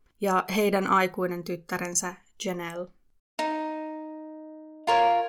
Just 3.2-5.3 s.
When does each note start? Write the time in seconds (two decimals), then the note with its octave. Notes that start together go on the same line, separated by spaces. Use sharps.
3.39 D#4
4.87 F4 A#4 C#5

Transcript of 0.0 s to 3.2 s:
ja heidän aikuinen tyttärensä Janelle.